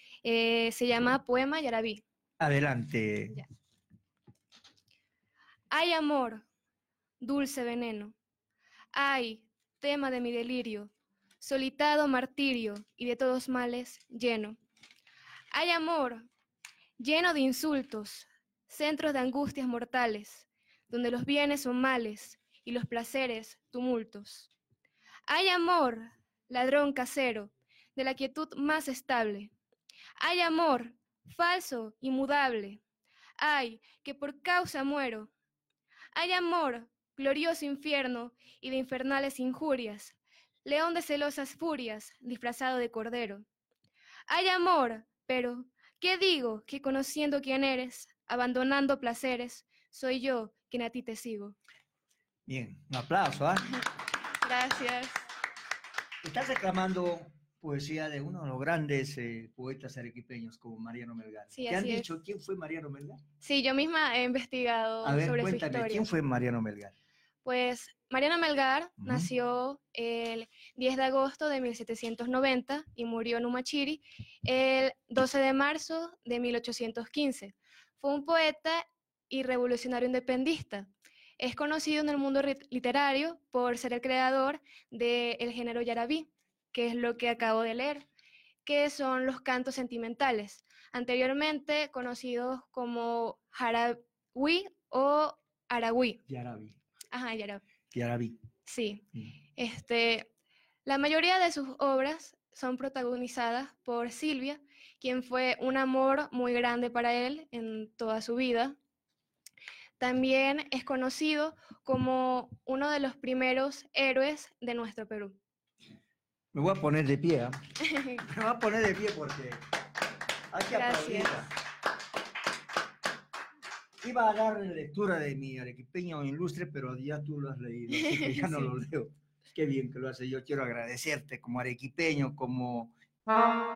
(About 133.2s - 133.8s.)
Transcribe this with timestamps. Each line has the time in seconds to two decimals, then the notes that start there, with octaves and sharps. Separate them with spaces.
133.28 A3
133.36 A#3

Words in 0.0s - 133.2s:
Eh, se llama Poema Yarabí. Adelante. Ya. Hay amor, dulce veneno. Hay tema de mi delirio, solitado martirio y de todos males lleno. Hay amor, lleno de insultos, centros de angustias mortales, donde los bienes son males y los placeres tumultos. Hay amor, ladrón casero, de la quietud más estable. Hay amor, falso y mudable. Ay, que por causa muero. Hay amor, glorioso infierno y de infernales injurias, león de celosas furias, disfrazado de cordero. Hay amor, pero, ¿qué digo que conociendo quién eres, abandonando placeres, soy yo quien a ti te sigo? Bien, un aplauso, ¿ah? Gracias. Estás reclamando poesía de uno de los grandes eh, poetas arequipeños como Mariano Melgar. Sí, ¿Te han así es. dicho quién fue Mariano Melgar? Sí, yo misma he investigado A ver, sobre su cuéntame, historia. ¿quién fue Mariano Melgar? Pues Mariano Melgar Ujú. nació el 10 de agosto de 1790 y murió en Umachiri el 12 de marzo de 1815. Fue un poeta y revolucionario independentista. Es conocido en el mundo ri- literario por ser el creador del género yarabí, que es lo que acabo de leer, que son los cantos sentimentales, anteriormente conocidos como jarawi o aragüí. Yarabi. Ajá, yarabí. Yarabi. Sí. Mm. Este, la mayoría de sus obras son protagonizadas por Silvia, quien fue un amor muy grande para él en toda su vida. También es conocido como uno de los primeros héroes de nuestro Perú. Me voy a poner de pie, ¿ah? Me voy a poner de pie porque hay que Gracias. aplaudir. Iba a dar lectura de mi arequipeño ilustre, pero ya tú lo has leído, así que ya no Sí. lo leo. Qué bien que lo hace. Yo quiero agradecerte como arequipeño, como